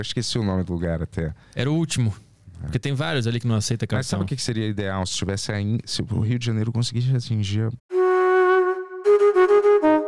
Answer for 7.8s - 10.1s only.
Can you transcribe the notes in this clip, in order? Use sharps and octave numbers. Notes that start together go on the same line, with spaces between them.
F#4
G#4
G#4
F#4
G#4
G#4
D#4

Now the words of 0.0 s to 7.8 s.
Eu Esqueci o nome do lugar até. Era o último. Porque tem vários ali que não aceita Mas sabe cartão. o que seria ideal se tivesse a in- se o Rio de Janeiro conseguisse atingir